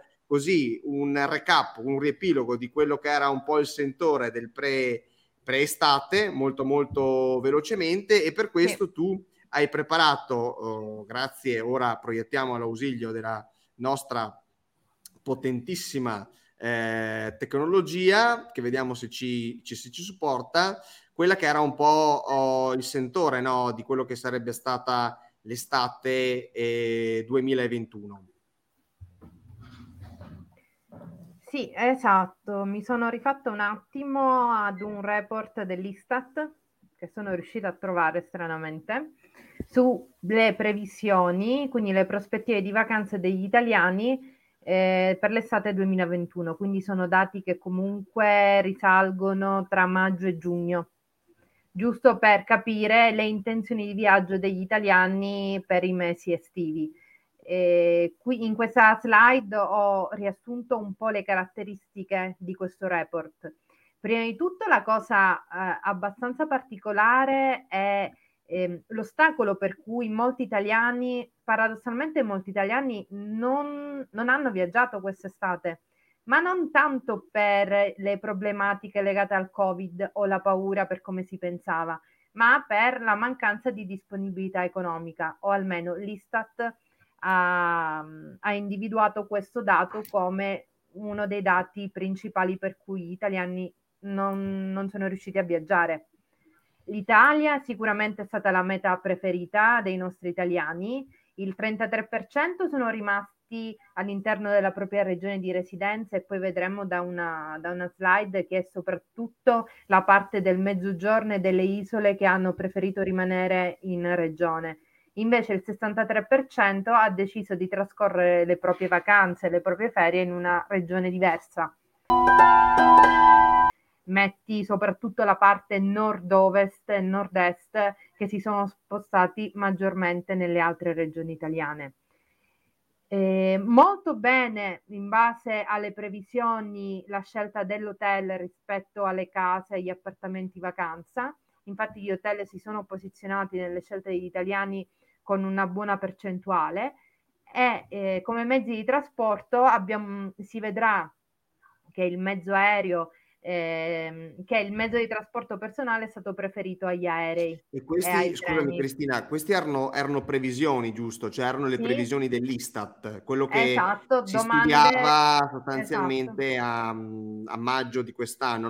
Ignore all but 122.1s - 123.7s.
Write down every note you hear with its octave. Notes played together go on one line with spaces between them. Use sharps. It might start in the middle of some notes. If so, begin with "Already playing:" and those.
Already playing: B3 F4 B5
G5
F5 A5
B3 E4 G5 B5
A5
G5 B5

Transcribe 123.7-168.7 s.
metti soprattutto la parte nord-ovest e nord-est che si sono spostati maggiormente nelle altre regioni italiane. Eh, molto bene in base alle previsioni la scelta dell'hotel rispetto alle case e agli appartamenti vacanza. Infatti gli hotel si sono posizionati nelle scelte degli italiani con una buona percentuale e eh, come mezzi di trasporto abbiamo, si vedrà che il mezzo aereo ehm, che il mezzo di trasporto personale è stato preferito agli aerei. E questi, scusami. Cristina, questi erano, erano, previsioni, giusto? Cioè erano le sì. previsioni dell'Istat, quello che esatto, si domande... studiava sostanzialmente esatto. a, a, maggio di quest'anno.